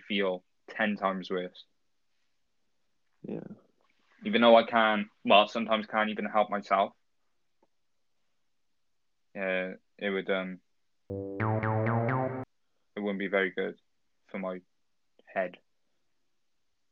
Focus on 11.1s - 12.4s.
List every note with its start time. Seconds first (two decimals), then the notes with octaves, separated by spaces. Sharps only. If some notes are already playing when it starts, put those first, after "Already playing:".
Already playing: G2
11.40 A2
11.63 A2
11.86 A#2
12.08 C3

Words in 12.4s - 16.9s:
it wouldn't be very good for my head.